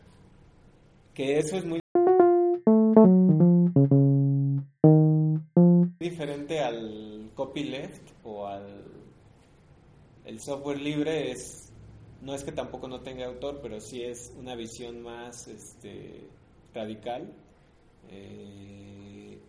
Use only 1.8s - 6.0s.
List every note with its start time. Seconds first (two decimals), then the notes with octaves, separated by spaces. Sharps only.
1.95 F4
2.07 F#4
2.20 F4
2.67 A3
2.96 A3
3.04 F#3
3.29 D#3
3.40 F3
3.76 C#3
3.91 C#3
4.84 D#3
5.57 F3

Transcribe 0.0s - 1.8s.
Que eso es muy